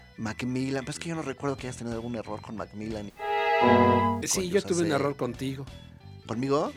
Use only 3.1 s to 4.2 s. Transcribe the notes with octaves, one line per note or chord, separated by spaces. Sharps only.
G#4 A#4 E5
G2 B2 A#3 B5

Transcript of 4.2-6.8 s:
y Sí, con yo tuve un error contigo. ¿Conmigo?